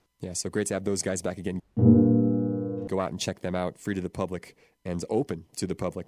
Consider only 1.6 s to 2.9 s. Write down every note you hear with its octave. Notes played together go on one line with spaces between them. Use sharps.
G2 A#2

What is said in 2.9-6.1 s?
Go out and check them out, free to the public and open to the public